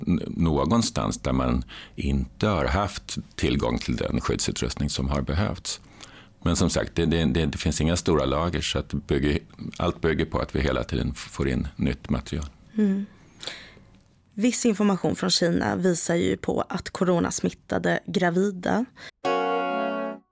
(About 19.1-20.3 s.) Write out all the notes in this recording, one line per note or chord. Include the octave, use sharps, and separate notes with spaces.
F#3 B3 C#4 F#4 A#4 F5
A3